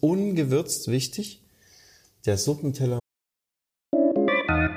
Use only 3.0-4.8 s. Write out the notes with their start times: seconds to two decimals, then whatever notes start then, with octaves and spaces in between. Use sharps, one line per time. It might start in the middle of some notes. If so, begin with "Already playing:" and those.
3.93 C#4 D4 E4
4.16 G#3 C#4 F4
4.28 C5 C#5 B5 D6 A6
4.48 E2 D#4 F5 F#5 A5 D#6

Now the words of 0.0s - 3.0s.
ungewürzt, wichtig. Der Suppenteller